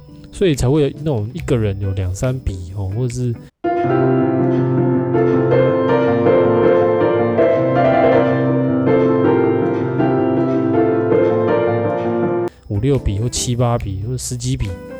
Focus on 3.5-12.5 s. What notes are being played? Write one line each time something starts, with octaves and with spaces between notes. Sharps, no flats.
E3 F4
F4
C3
E4 G4
E3
C3
F3
C3
F3
C3
E3 F4 A4
C3
E3 A4 C5
C3
F3 A#4 D5
A#2
F3 A4 C5
A#2
A#4
F3 A4 C5
A#2
F3 A#4 D5
A#2
E3 C5 E5
C3
E3 D5 F5
E5 G5
C3 D5 F5
C5 E5
E3 A#4 D5
C3
E3
C3
F3 A4 C5
A2
F3 G4 A#4
A2
F3
C3
F3 E4 G4
C3
E3 E4 G4
A2
E3 F4 A4
A2
F3 A4 C5
A#2
F3 A#4 D5
A#2
F3
A#2
F3